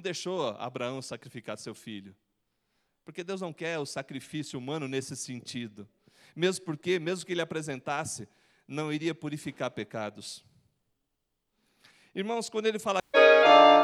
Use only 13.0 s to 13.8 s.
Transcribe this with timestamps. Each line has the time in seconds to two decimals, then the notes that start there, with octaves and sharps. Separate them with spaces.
13.14 C#4 D#4 G#4 A#4 C#5
13.43 D3 D#4 F4 D5 F5